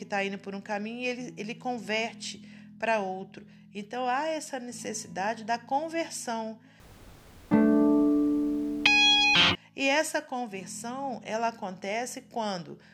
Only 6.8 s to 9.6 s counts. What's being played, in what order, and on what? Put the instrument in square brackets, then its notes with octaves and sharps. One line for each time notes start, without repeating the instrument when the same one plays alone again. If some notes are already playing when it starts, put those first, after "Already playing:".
[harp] A3 D4
[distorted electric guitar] G#5
F#2 F3